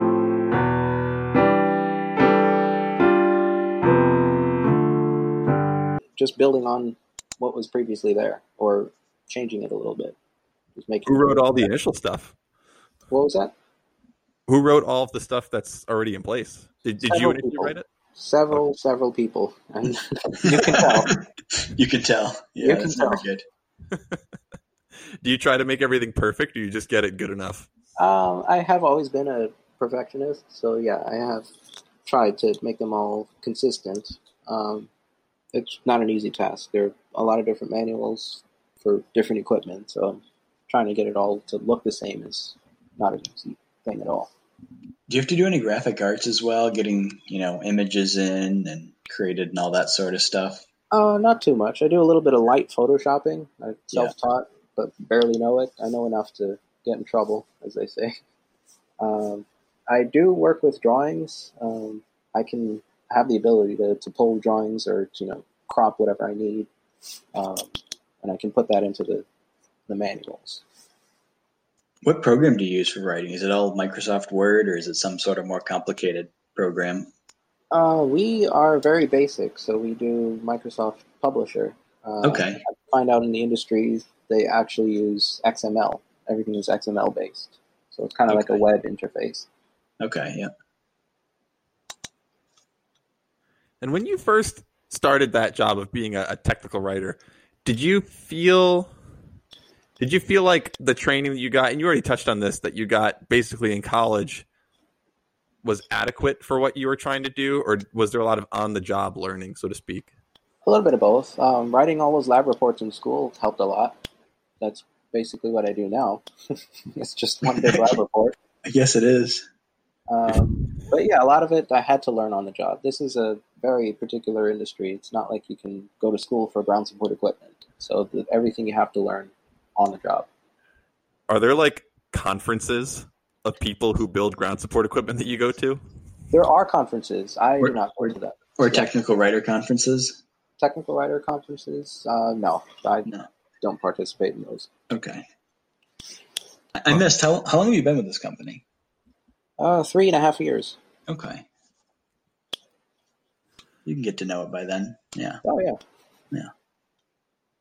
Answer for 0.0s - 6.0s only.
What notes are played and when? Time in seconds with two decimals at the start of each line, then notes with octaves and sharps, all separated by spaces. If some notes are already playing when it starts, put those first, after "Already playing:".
Already playing: A2 F3 A3 C4 G4
0.51 E2 B2 B3
1.35 E3 G3 D4
2.17 E3 G3 D4 A4
3.00 G3 D4 F4
3.82 F2 C3 F3 B3
4.64 D3 F3 A3
5.47 G2 D3 G3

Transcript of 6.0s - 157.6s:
just building on what was previously there or changing it a little bit. Just making. Who wrote all the initial stuff? What was that? who wrote all of the stuff that's already in place? Did, did you Several initially people. write it? Several, several people, and you can tell. You can tell. Yeah, You can tell. good. Do you try to make everything perfect, or you just get it good enough? Um, I have always been a perfectionist, so yeah, I have tried to make them all consistent. Um, it's not an easy task. There are a lot of different manuals for different equipment, so trying to get it all to look the same is not an easy thing at all. Do you have to do any graphic arts as well? Getting you know images in and created and all that sort of stuff. Uh, not too much. I do a little bit of light photoshopping. I'm self-taught, but barely know it. I know enough to get in trouble, as they say. Um, I do work with drawings. Um, I can have the ability to, to pull drawings or you know crop whatever I need, um, and I can put that into the the manuals. What program do you use for writing? Is it all Microsoft Word or is it some sort of more complicated program? Uh, we are very basic, so we do Microsoft Publisher. Uh, Okay. I find out in the industry they actually use XML. Everything is XML based, so it's kind of like a web interface. Okay, yeah. And when you first started that job of being a, a technical writer, did you feel did you feel like the training that you got and you already touched on this that you got basically in college was adequate for what you were trying to do or was there a lot of on the job learning so to speak? A little bit of both. Um, writing all those lab reports in school helped a lot. That's basically what I do now. it's just one big lab report. I guess it is. Um, but yeah, a lot of it I had to learn on the job. This is a very particular industry. It's not like you can go to school for ground support equipment. So the, everything you have to learn on the job. Are there like conferences of people who build ground support equipment that you go to? There are conferences. I Or- do not go to them. Or Yeah. technical writer conferences? Technical writer conferences? Uh, no, I No. don't participate in those. Okay. I I missed. How, how long have you been with this company? Uh, three and a half years. Okay. You can get to know it by then. Yeah. Oh yeah. yeah.